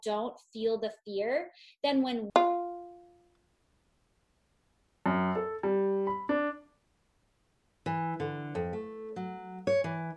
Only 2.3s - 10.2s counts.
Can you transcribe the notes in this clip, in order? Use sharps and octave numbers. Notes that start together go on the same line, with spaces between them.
F4
F#2
A4
G3
B5
D4
E3
D3
F2
A3
F#3
C#5
E3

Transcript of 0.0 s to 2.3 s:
don't feel the fear, then when